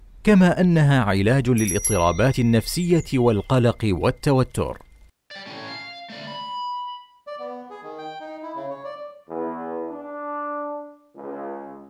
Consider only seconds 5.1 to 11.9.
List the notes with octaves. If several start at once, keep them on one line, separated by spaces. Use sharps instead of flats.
D5 G5
A2 C#4
F5
A3 D5
B5
D5
B3
G#4
D#3
G5
D#4
E4
C#3
C#5
D5
E2
D4
C#2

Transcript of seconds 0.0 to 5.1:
كما أنها علاج للاضطرابات النفسية والقلق والتوتر.